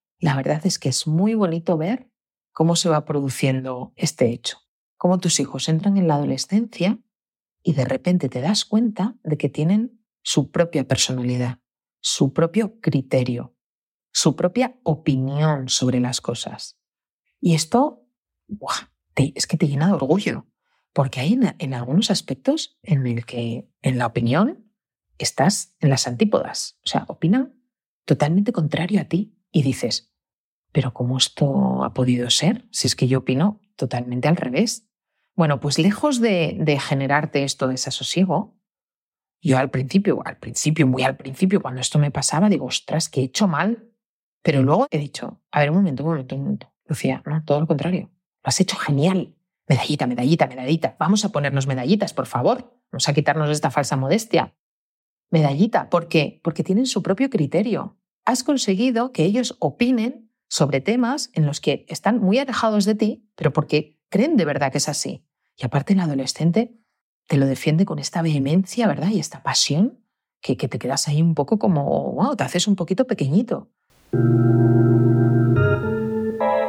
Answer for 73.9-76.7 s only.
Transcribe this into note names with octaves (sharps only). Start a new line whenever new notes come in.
B2 D3 A#3 E4 F4 G4
G2 C3 G#4 D#5 A#5 F6
A3 A4
C5 D5 E5 G#5 A#5 B5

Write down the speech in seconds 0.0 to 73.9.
la verdad es que es muy bonito ver cómo se va produciendo este hecho. Cómo tus hijos entran en la adolescencia y de repente te das cuenta de que tienen su propia personalidad, su propio criterio, su propia opinión sobre las cosas. Y esto, es que te llena de orgullo, porque hay en, algunos aspectos en el que en la opinión estás en las antípodas. O sea, opinan totalmente contrario a ti y dices, pero ¿cómo esto ha podido ser? Si es que yo opino totalmente al revés. Bueno, pues lejos de, generarte esto de desasosiego, yo al principio, al principio, muy al principio, cuando esto me pasaba, digo, ostras, que he hecho mal. Pero luego he dicho, a ver, un momento, un momento, un momento. Lucía, no, todo lo contrario. Lo has hecho genial. Medallita, medallita, medallita. Vamos a ponernos medallitas, por favor. Vamos a quitarnos esta falsa modestia. Medallita, ¿por qué? Porque tienen su propio criterio. Has conseguido que ellos opinen sobre temas en los que están muy alejados de ti, pero porque creen de verdad que es así. Y aparte el adolescente te lo defiende con esta vehemencia, ¿verdad? Y esta pasión que, que te quedas ahí un poco como, wow, te haces un poquito pequeñito.